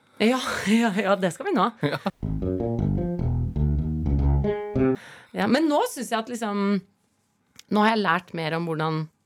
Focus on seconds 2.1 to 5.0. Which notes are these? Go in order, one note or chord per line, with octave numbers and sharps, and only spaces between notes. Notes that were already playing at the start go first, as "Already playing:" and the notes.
G#1
F#2
A#2
G1
F3
E1
D2
D#2
C#2
C#2
G#3
C3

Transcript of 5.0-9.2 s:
Ja. men nå syns jeg at liksom Nå har jeg lært mer om hvordan